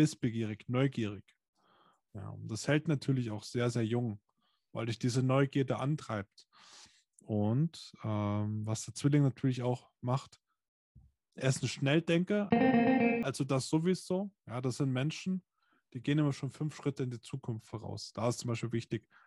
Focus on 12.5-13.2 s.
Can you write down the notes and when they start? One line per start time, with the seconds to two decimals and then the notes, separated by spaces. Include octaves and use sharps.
12.52 A#3
12.61 C4
12.74 A#3
12.87 C4
13.00 A#3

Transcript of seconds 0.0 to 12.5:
wissbegierig, neugierig. Ja, und das hält natürlich auch sehr, sehr jung, weil dich diese Neugierde antreibt. Und ähm, was der Zwilling natürlich auch macht, er ist ein Schnelldenker,